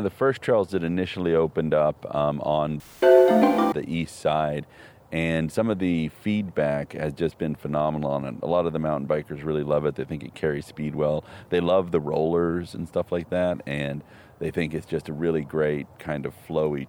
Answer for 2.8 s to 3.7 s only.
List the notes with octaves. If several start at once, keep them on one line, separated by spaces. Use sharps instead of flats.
F#4 C5 E5 A5 F#6
A3 D#4 F5
C#4 D4 B4 G5 C6
E4 D6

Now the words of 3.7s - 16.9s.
the east side, and some of the feedback has just been phenomenal on it. A lot of the mountain bikers really love it. They think it carries speed well. They love the rollers and stuff like that, and they think it's just a really great kind of flowy